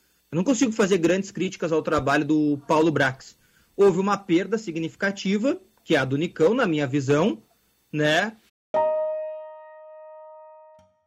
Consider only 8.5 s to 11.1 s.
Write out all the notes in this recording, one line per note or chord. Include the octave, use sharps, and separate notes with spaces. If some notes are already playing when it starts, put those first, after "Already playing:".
D#5 A#5